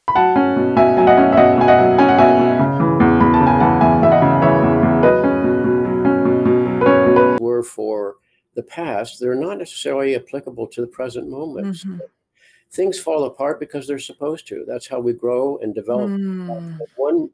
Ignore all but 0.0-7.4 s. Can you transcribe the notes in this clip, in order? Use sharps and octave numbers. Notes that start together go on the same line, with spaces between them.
B5
F#3 F#5 A5
C#4
B2
B2 E5 G#5
F#3 G#5
D#5 F#5
C#4
E5
B2 D#5 F#5
B2 G#5
D#5 F#5
F#3
C#4 G#5
F#5
B2 E5 G#5
B2
C#3
E3
E2
E2 B5
A5
C#3
G#5
E3 F#5 A5
E2 E5 G#5
E2 E5
D#5 F#5
C#3
E3 C#5 E5
E2
E2
F#3 B4 D#5
C#4
B2
B2
F#3
C#4
B2
B2
F#3
B4
C#4 C#5
B2
B4